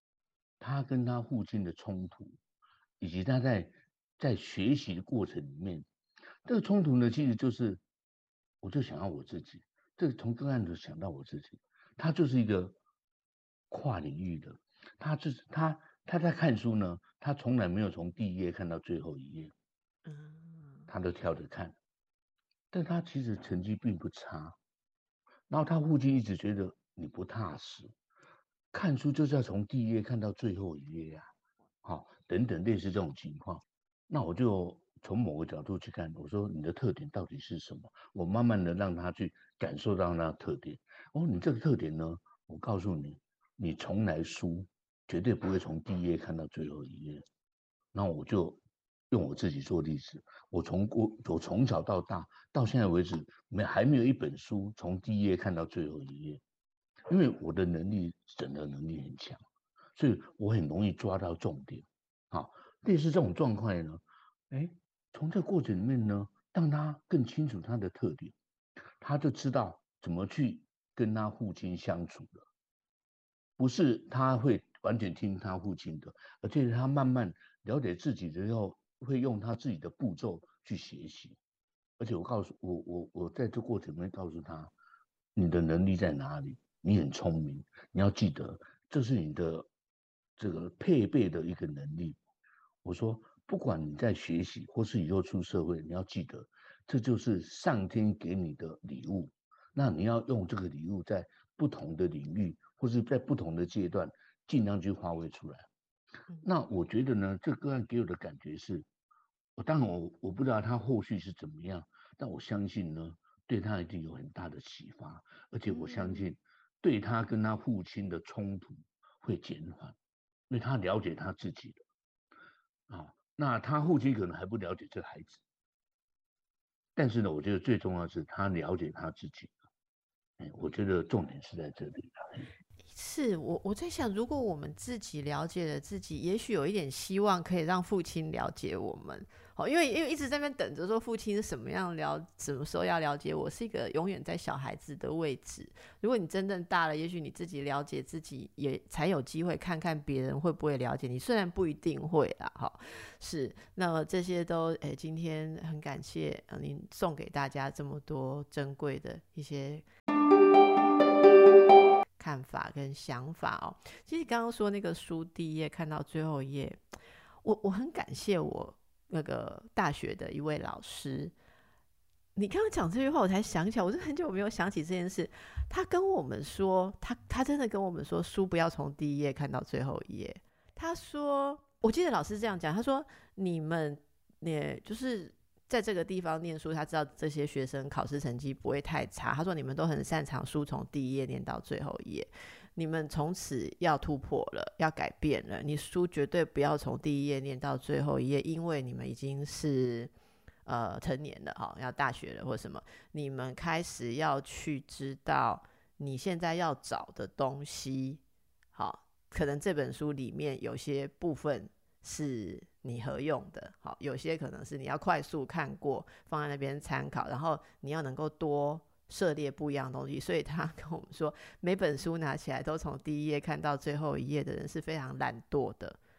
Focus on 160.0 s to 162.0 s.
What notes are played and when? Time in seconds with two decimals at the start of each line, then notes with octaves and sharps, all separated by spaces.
160.08 D4
160.31 G4
160.54 G5
160.77 D4
161.00 D5
161.23 G4
161.46 G4
161.69 G5